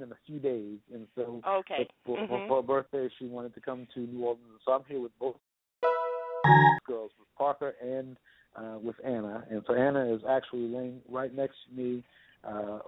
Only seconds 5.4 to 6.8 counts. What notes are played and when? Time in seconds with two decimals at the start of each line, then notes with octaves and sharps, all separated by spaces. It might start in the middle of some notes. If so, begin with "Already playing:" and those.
5.83 B4 E5
6.44 D3 E3 F#3 G#5 A#5